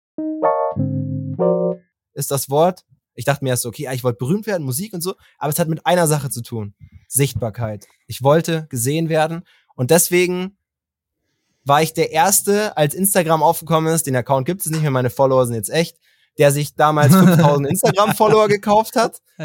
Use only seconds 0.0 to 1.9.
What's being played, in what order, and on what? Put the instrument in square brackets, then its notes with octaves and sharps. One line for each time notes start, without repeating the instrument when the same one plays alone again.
[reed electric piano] D#4
A#4 C#5 D#5 F5 A5 C#6
G#2 D3 C4
F3 F#4 A#4 C5 D5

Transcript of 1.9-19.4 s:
ist das Wort, ich dachte mir erst so, okay, ich wollte berühmt werden, Musik und so, aber es hat mit einer Sache zu tun. Sichtbarkeit. Ich wollte gesehen werden und deswegen war ich der Erste, als Instagram aufgekommen ist, den Account gibt es nicht mehr, meine Follower sind jetzt echt, der sich damals 5000 Instagram-Follower gekauft hat.